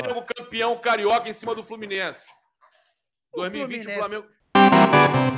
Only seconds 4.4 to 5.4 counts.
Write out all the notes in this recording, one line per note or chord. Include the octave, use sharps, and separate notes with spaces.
G3 C4 D4 G4
E3 G3 A#3 C4 F#4
D3 B3 F#4 G#4 D5
C3